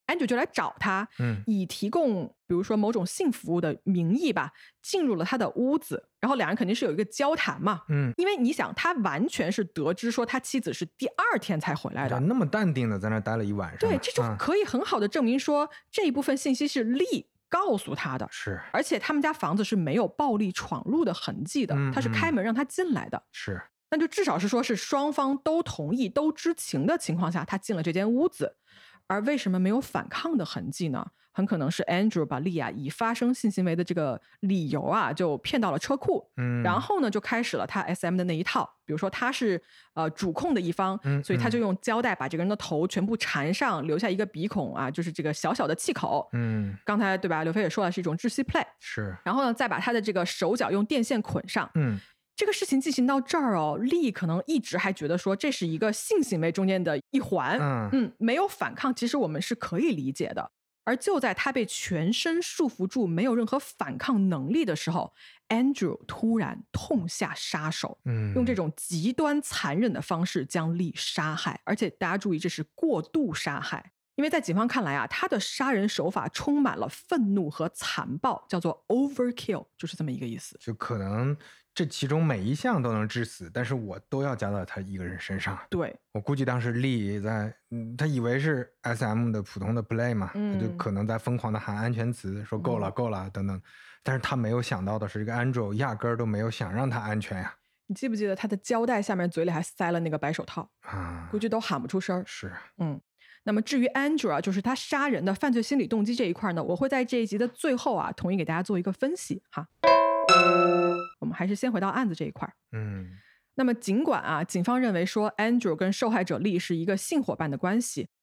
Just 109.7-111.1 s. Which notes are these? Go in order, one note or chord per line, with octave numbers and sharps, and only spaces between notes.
E4 C5 C#5 E5
F3 F#3 E6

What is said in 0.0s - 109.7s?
Andrew 就来找他，嗯，以提供比如说某种性服务的名义吧，进入了他的屋子，然后两人肯定是有一个交谈嘛，嗯，因为你想，他完全是得知说他妻子是第二天才回来的，那么淡定的在那待了一晚上，对，这就。可以很好的证明说这一部分信息是利告诉他的，是，而且他们家房子是没有暴力闯入的痕迹的，他是开门让他进来的，是，那就至少是说是双方都同意、都知情的情况下，他进了这间屋子。而为什么没有反抗的痕迹呢？很可能是 Andrew 把莉亚以发生性行为的这个理由啊，就骗到了车库，嗯，然后呢，就开始了他 SM 的那一套。比如说他是呃主控的一方，嗯，所以他就用胶带把这个人的头全部缠上，留下一个鼻孔啊，就是这个小小的气口，嗯，刚才对吧？刘飞也说了是一种窒息 play，是，然后呢，再把他的这个手脚用电线捆上，嗯。这个事情进行到这儿哦，利可能一直还觉得说这是一个性行为中间的一环，嗯嗯，没有反抗，其实我们是可以理解的。而就在他被全身束缚住、没有任何反抗能力的时候，Andrew 突然痛下杀手，嗯，用这种极端残忍的方式将丽杀害，而且大家注意，这是过度杀害。因为在警方看来啊，他的杀人手法充满了愤怒和残暴，叫做 overkill，就是这么一个意思。就可能这其中每一项都能致死，但是我都要加到他一个人身上。对我估计当时利在，嗯，他以为是 S M 的普通的 play 嘛，他就可能在疯狂的喊安全词，说够了够了等等。但是他没有想到的是，这个 Andrew 压根儿都没有想让他安全呀。你记不记得他的胶带下面嘴里还塞了那个白手套啊？估计都喊不出声儿。是，嗯。那么至于 Andrew 啊，就是他杀人的犯罪心理动机这一块呢，我会在这一集的最后啊，统一给大家做一个分析哈。